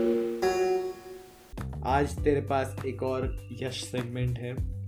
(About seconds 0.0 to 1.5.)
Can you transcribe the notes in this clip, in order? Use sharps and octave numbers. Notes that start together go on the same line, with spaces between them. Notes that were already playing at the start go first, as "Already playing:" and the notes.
Already playing: A#3 F4 A#4 C#5
F#3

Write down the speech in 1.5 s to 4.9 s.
आज तेरे पास एक और यश सेगमेंट है।